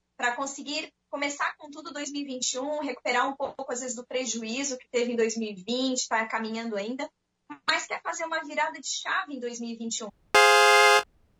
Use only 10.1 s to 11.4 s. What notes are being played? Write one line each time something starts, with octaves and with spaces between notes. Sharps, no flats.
G#4 C5 F5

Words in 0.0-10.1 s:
para conseguir começar com tudo 2021, recuperar um pouco, às vezes, do prejuízo que teve em 2020, está caminhando ainda, mas quer fazer uma virada de chave em 2021.